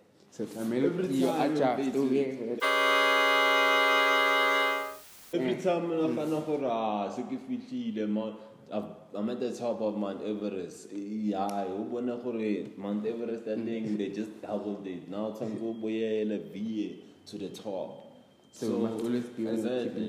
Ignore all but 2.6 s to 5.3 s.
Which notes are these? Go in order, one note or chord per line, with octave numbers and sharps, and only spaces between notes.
C#4 G4 G#4 B4 D#5